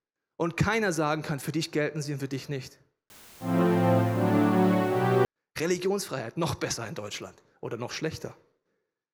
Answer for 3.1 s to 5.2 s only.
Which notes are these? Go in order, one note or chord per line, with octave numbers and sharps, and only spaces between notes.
A2 F3 C4
A2 F#3 D4
F#4
B2 F#3 G4